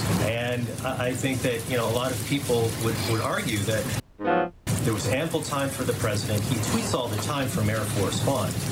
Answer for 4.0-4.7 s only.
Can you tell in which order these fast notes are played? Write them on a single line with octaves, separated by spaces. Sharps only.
G#2 B3 F3 F#3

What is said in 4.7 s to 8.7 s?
there was ample time for the president. He tweets all the time from Air Force One.